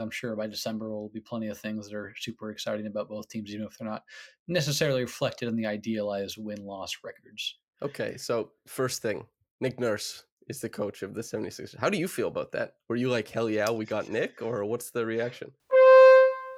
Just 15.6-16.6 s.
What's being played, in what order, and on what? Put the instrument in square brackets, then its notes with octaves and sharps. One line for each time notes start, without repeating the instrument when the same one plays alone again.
[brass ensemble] C5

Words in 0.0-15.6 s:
I'm sure by December will be plenty of things that are super exciting about both teams, even if they're not necessarily reflected in the idealized win loss records. Okay, so first thing, Nick Nurse is the coach of the 76ers. How do you feel about that? Were you like, hell yeah, we got Nick, or what's the reaction?